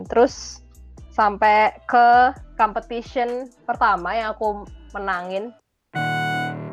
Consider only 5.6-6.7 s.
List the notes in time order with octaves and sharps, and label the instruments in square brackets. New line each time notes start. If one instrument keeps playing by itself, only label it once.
[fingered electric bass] A#2 D#3 [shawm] F#5